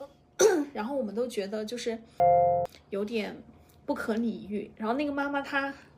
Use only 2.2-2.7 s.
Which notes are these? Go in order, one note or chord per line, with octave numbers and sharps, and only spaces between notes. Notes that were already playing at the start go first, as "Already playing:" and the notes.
Already playing: F2 C3 D#3 F5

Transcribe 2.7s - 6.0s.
有点不可理喻。然后那个妈妈她